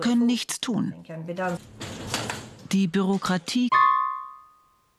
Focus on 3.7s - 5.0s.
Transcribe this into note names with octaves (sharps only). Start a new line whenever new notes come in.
C6 C#6 D#6 A6 C7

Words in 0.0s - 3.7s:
können nichts tun. Die Bürokratie